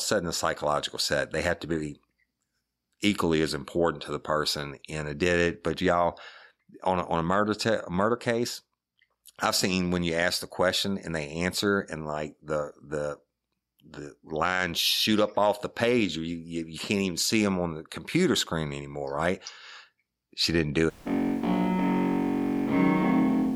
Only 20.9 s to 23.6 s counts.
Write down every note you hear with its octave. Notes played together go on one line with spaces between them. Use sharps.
F#1
A#1 F#3
F#1
C#2 D#3 F#3
F1